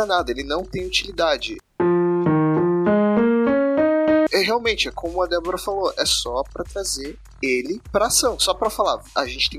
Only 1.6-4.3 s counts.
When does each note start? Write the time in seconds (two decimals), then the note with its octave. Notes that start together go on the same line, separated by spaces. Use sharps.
1.80 F3
2.26 D#3
2.57 F3
2.86 G#3
3.17 A#3
3.47 C#4
3.77 D#4
4.08 D#4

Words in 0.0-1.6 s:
nada, ele não tem utilidade.